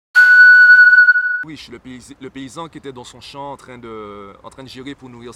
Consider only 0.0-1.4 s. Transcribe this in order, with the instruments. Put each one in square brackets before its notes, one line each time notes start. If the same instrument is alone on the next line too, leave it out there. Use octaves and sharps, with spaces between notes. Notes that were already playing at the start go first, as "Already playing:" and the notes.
[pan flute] F#6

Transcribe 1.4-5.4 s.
riches. Le, paysan qui était dans son champ en train, de, gérer pour nourrir